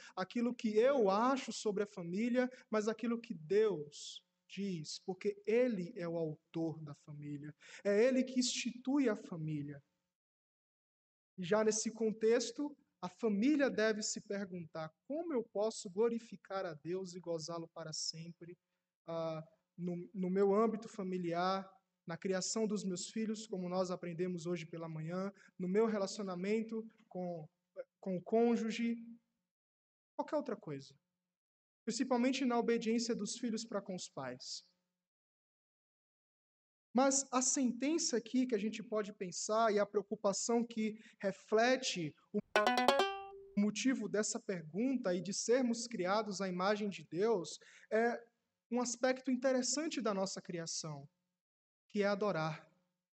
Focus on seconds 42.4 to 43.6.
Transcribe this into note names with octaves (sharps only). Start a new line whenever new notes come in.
G#3
B3
B3
C#4
G4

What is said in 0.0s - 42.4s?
aquilo que eu acho sobre a família, mas aquilo que Deus diz, porque Ele é o autor da família, é Ele que institui a família. E já nesse contexto, a família deve se perguntar como eu posso glorificar a Deus e gozá-lo para sempre uh, no, no meu âmbito familiar, na criação dos meus filhos, como nós aprendemos hoje pela manhã, no meu relacionamento com, com o cônjuge, qualquer outra coisa. Principalmente na obediência dos filhos para com os pais. Mas a sentença aqui que a gente pode pensar e a preocupação que reflete o